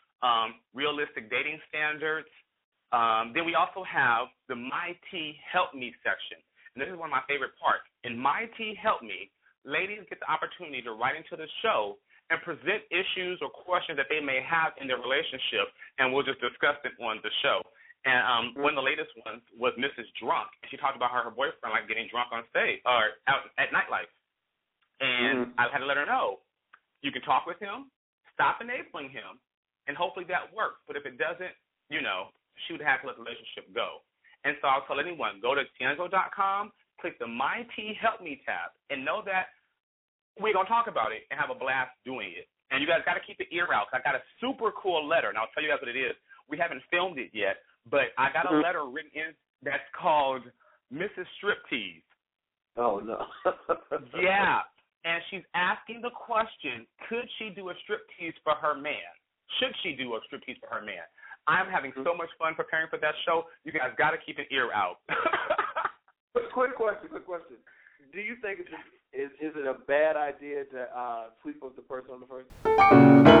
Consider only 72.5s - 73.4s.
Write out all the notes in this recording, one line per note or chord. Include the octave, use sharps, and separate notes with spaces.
A4
G5 D6 C#7
A#2 C#3 F#4
D2 E4 A#4 F#7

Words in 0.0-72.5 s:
um, realistic dating standards, um, then we also have the My T Help Me section. And this is one of my favorite parts. In My T Help Me, ladies get the opportunity to write into the show and present issues or questions that they may have in their relationship, and we'll just discuss it on the show. And um, one of the latest ones was Mrs. Drunk. And she talked about her, her boyfriend like getting drunk on stage or out at nightlife. And Mhm. I had to let her know, you can talk with him, stop enabling him, and hopefully that works. But if it doesn't, you know, she would have to let the relationship go. And so I'll tell anyone, go to Teangelo.com, click the My T Help Me tab, and know that we're going to talk about it and have a blast doing it. And you guys got to keep the ear out because I got a super cool letter, and I'll tell you guys what it is. We haven't filmed it yet, but I got a Mhm. letter written in that's called Mrs. Striptease. Oh no. Yeah. And she's asking the question, could she do a striptease for her man? Should she do a striptease for her man? I'm having so much fun preparing for that show. You guys got to keep an ear out. quick question, quick question. Do you think it's is is it a bad idea to uh, sleep with the person on the first